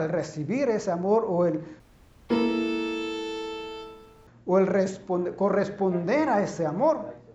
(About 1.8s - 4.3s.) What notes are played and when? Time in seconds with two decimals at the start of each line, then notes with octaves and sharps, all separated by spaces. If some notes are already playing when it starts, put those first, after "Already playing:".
2.30 G#3 A#3 E4 A4 B4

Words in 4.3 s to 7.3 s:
o el corresponder a ese amor.